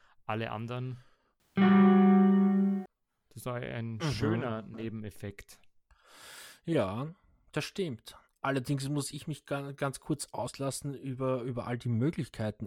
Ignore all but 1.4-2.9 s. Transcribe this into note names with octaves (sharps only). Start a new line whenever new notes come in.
G3 F#4